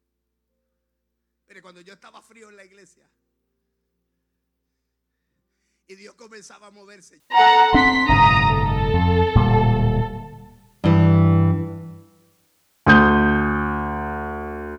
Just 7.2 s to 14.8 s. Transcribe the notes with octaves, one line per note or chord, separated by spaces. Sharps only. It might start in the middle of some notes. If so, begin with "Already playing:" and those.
A4 F#5 A#5
C4 D4 C6 B6
F#1 G#2 B2 A#5 D#6
A4
F2
D1 A#2 G3
G2 E3
D2 D#6 G6